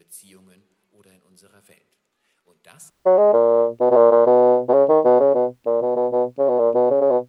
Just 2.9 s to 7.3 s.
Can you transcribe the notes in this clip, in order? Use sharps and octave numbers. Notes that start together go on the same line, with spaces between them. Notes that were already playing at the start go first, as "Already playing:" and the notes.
F#3
G#3
A#2
B2
B2
A#2
A#2
B2
B2
C#3
D#3
B2
C#3
B2
A#2
B2
B2
B2
C#3
B2
A#2
B2
C#3
C#3
B2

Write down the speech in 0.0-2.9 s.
Beziehungen oder in unserer Welt. Und das